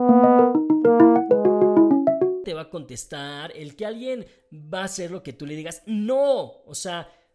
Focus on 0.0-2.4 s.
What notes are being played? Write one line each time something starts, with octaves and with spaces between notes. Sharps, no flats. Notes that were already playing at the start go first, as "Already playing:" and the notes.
Already playing: B3
A#3
D#5
A#4
D#4
D#4
A#3 A#4
E4
F#5
G#3 B4
F#4
F#4
E4
C#4
E5
F#4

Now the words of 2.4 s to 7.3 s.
te va a contestar, el que alguien va a hacer lo que tú le digas. No, o sea,